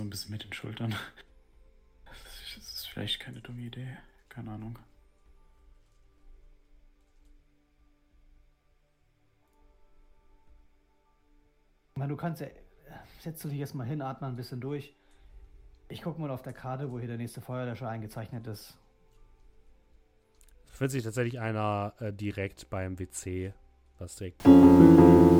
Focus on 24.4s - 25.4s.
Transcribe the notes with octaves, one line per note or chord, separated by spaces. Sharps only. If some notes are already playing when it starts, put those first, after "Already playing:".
F2 C#4
F2
E3
F2
E3